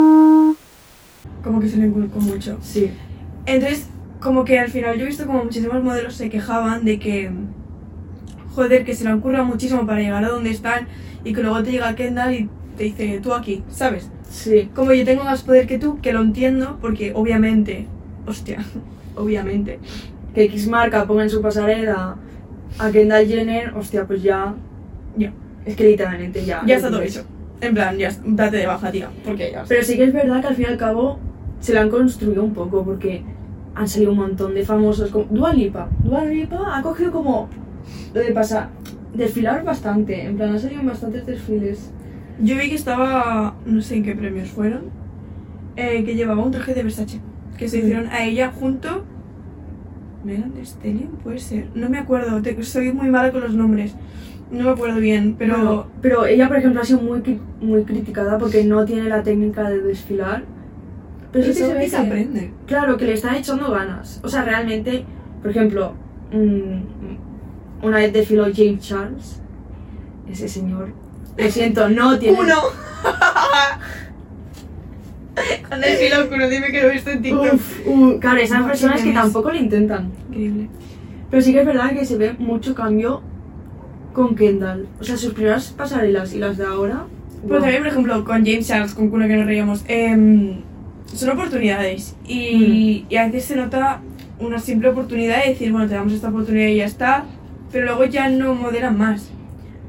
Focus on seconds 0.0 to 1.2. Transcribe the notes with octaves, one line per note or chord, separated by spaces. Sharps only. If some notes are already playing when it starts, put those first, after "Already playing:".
Already playing: D#4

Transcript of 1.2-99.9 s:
Como que se le inculcó mucho. Sí. Entonces, como que al final yo he visto como muchísimos modelos se quejaban de que, joder, que se le ocurra muchísimo para llegar a donde están y que luego te llega Kendall y te dice, tú aquí, ¿sabes? Sí. Como yo tengo más poder que tú, que lo entiendo, porque obviamente, hostia, obviamente, Que X marca ponga en su pasarela a Kendall Jenner, hostia, pues ya. Ya. Es que literalmente ya. ya está todo hecho. En plan, ya, date de baja, tía, porque ya. Pero sí que es verdad que al fin y al cabo se la han construido un poco porque han salido un montón de famosos como Dua Lipa. Dua Lipa ha cogido como lo de pasar, desfilar bastante, en plan ha salido bastantes desfiles. Yo vi que estaba, no sé en qué premios fueron, eh, que llevaba un traje de Versace, que se hicieron a ella junto... Megan Stallion, puede ser. No me acuerdo, te- soy muy mala con los nombres. No me acuerdo bien, pero... Pero, pero ella, por ejemplo, ha sido muy, muy criticada porque no tiene la técnica de desfilar. Pero sí que eso se ve que- aprende. Claro, que le están echando ganas. O sea, realmente, por ejemplo, mm, una vez desfiló James Charles. Ese señor, lo siento, no tiene. ¡Uno! Cuando el filo oscuro, dime que lo he visto en TikTok. Uf, uh, claro, esas Muchos personas que tampoco lo intentan. Increíble. Pero sí que es verdad que se ve mucho cambio con Kendall. O sea, sus primeras pasarelas y las de ahora. Pero guau. también, por ejemplo, con James Charles, con Kuna que nos reíamos, em, son oportunidades. Y, y a veces se nota una simple oportunidad de decir, bueno, te damos esta oportunidad y ya está, pero luego ya no modelan más.